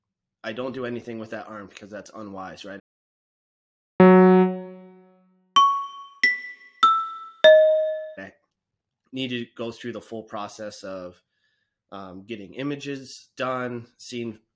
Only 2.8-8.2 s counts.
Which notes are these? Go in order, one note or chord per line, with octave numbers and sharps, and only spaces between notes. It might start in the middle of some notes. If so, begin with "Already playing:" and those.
F#3
C#6
B6
E6
D#5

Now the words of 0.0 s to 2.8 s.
I don't do anything with that arm because that's unwise, right?